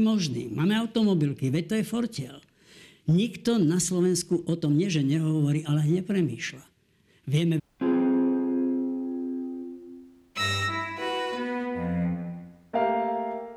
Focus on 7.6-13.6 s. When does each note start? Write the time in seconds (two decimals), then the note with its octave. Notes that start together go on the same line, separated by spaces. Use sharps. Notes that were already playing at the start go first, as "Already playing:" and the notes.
7.81 C4 F4 G#4
10.37 G2 E6 A#6
10.69 E4
10.98 F#4 B4
11.35 B3
11.77 F2
12.73 A3 A#3 G4 A#4 F5 G5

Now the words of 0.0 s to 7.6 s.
možným. Máme automobilky, veď to je fortiel. Nikto na Slovensku o tom nie, že nehovorí, ale nepremýšľa. Vieme